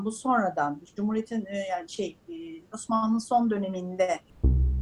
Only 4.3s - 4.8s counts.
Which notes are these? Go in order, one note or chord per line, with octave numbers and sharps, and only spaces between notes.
C2